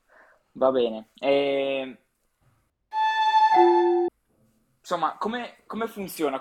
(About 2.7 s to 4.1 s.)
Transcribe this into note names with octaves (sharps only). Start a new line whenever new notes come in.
A5
F4 F#5 G5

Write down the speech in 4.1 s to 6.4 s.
Insomma, come, come, funziona?